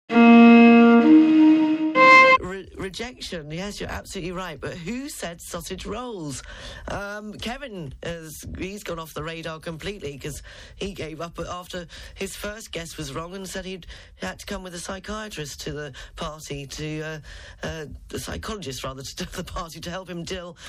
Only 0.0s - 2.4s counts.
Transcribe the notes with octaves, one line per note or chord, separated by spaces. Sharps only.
A#3
D#4
C5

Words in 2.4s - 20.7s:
re- rejection." Yes, you're absolutely right. But who said sausage rolls? Um, Kevin has he's gone off the radar completely because he gave up after his first guess was wrong and said he'd had to come with a psychiatrist to the party, to uh, uh, the psychologist rather, to the party to help him deal